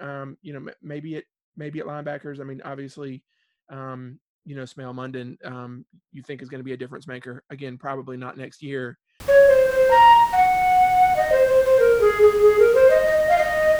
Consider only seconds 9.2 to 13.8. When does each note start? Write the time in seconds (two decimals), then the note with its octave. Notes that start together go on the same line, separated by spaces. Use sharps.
9.28 C#5
9.49 C5
9.70 C5
9.91 A#5
10.33 F#5
11.16 D#5
11.32 C5
11.48 C5
11.65 C5
11.79 A#4
12.01 G#4
12.22 G#4
12.43 G#4
12.59 A#4
12.75 C5
12.90 D#5
13.06 D#5
13.29 F5
13.38 D#5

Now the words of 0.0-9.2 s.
Um, you know, maybe it maybe at linebackers. I mean, obviously, um, you know, Smael Mondon, um, you think is going to be a difference maker. Again, probably not next year,